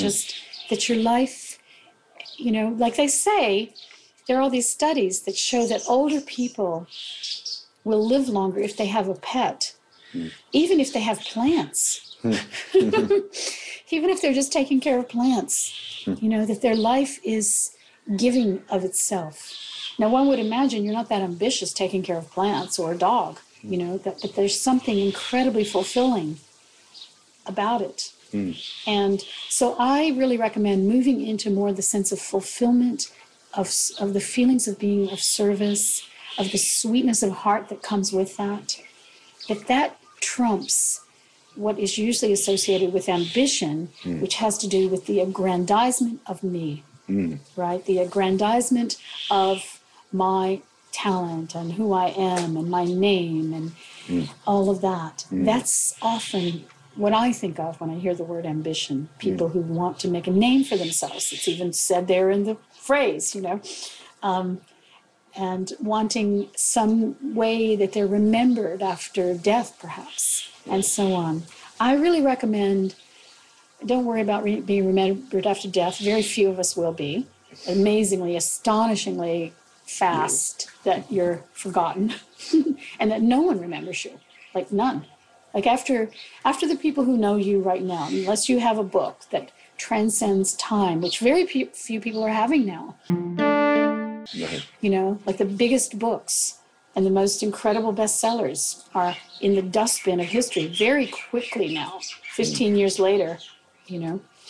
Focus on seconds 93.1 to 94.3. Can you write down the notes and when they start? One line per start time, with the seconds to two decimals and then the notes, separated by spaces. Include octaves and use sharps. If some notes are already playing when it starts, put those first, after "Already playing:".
Already playing: F3
93.39 A3 D4
93.76 A3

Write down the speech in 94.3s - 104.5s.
Right. You know, like the biggest books and the most incredible bestsellers are in the dustbin of history very quickly now 15 years later you know